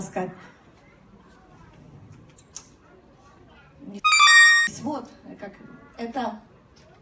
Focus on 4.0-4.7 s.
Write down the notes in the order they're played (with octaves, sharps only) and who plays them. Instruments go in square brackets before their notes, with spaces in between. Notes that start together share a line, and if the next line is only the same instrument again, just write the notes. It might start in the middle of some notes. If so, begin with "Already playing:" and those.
[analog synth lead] D#6
D7
D6
A#6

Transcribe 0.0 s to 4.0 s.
сказать, не